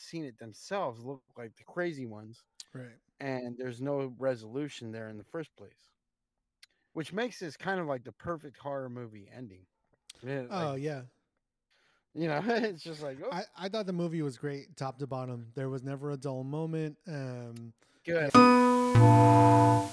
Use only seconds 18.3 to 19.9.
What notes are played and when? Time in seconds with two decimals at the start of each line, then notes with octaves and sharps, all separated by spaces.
18.34 B3 D#6
18.95 G2 A#2